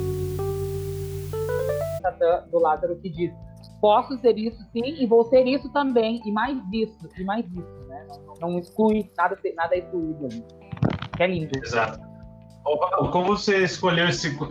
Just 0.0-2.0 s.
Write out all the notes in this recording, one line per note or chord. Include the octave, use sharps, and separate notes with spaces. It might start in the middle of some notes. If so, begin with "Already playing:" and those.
Already playing: G1 F#2 D3 F#4
G4
A4
B4
C5
D5
E5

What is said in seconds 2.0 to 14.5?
Satã, do Lázaro, que diz: posso ser isso sim e vou ser isso também, e mais isso, e mais isso, né? Não, não exclui, nada, nada é excluído. Que é lindo. Exato. Como você escolheu esse.